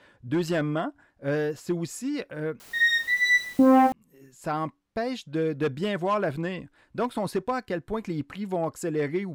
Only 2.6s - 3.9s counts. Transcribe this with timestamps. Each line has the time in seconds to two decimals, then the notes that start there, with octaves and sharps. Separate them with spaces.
2.73 A#6
3.07 B6
3.59 C4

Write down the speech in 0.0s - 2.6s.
Deuxièmement, c'est aussi,